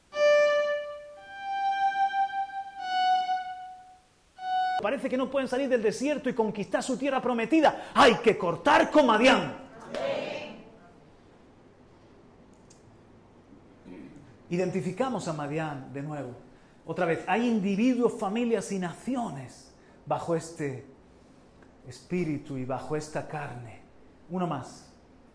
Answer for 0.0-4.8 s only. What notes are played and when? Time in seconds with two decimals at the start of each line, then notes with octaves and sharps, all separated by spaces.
0.14 D5
1.22 G5
2.81 F#5
4.40 F#5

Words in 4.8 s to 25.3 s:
Parece que no pueden salir del desierto y conquistar su tierra prometida. Hay que cortar con Madián. Identificamos a Madián de nuevo. Otra vez, hay individuos, familias y naciones bajo este espíritu y bajo esta carne. Uno más.